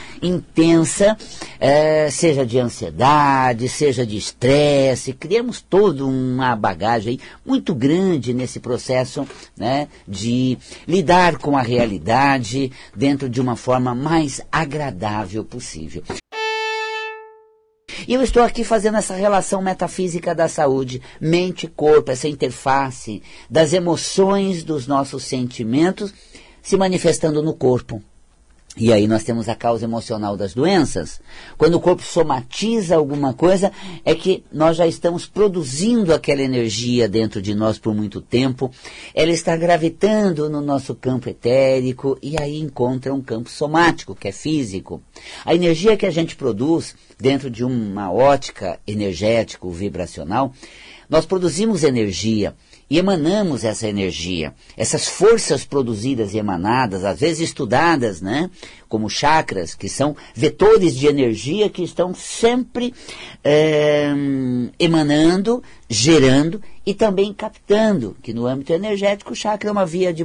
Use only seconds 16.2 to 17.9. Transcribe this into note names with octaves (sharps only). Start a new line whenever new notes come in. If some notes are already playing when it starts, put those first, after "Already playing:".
A4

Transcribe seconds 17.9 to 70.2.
E eu estou aqui fazendo essa relação metafísica da saúde, mente-corpo, essa interface das emoções, dos nossos sentimentos se manifestando no corpo. E aí nós temos a causa emocional das doenças. Quando o corpo somatiza alguma coisa, é que nós já estamos produzindo aquela energia dentro de nós por muito tempo. Ela está gravitando no nosso campo etérico e aí encontra um campo somático, que é físico. A energia que a gente produz dentro de uma ótica energético vibracional, nós produzimos energia e emanamos essa energia. Essas forças produzidas e emanadas, às vezes estudadas, né, como chakras, que são vetores de energia que estão sempre é, emanando, gerando e também captando, que no âmbito energético o chakra é uma via de